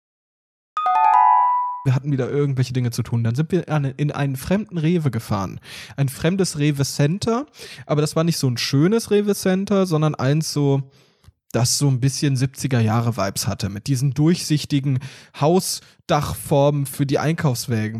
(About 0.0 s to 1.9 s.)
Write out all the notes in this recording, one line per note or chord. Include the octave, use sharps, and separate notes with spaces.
D#6
F#5
A5
G#5
B5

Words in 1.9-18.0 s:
Wir hatten wieder irgendwelche Dinge zu tun. Dann sind wir in einen fremden Rewe gefahren. Ein fremdes Rewe Center. Aber das war nicht so ein schönes Rewe Center, sondern eins so, das so ein bisschen 70er Jahre Vibes hatte mit diesen durchsichtigen Hausdachformen für die Einkaufswägen.